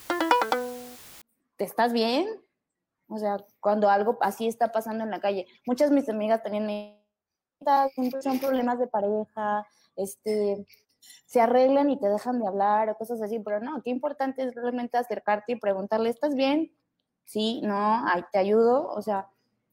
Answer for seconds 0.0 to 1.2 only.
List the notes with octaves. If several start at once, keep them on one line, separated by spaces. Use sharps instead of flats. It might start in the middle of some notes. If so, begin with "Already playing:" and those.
F4
E4
B4
A3
B3